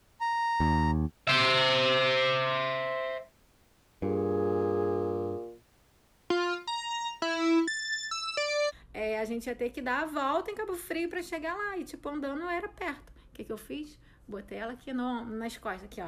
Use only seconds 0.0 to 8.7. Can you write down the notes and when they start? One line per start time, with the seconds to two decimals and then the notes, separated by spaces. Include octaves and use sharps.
0.21 A#5
0.60 D#2
1.27 C5 E5
4.02 G2 A#2 G#4
6.30 F4
6.67 A#5
7.22 E4
7.67 A6
8.11 E6
8.37 D5